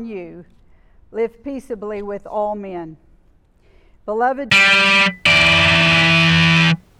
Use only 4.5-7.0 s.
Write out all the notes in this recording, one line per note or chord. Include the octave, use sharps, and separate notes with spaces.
G3
E3 D5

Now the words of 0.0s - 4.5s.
you, live peaceably with all men. Beloved,